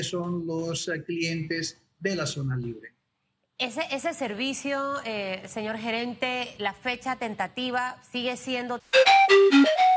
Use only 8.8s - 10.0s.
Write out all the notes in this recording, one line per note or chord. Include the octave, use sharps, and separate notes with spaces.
C5
G5
G4
C#4
D#5
F#5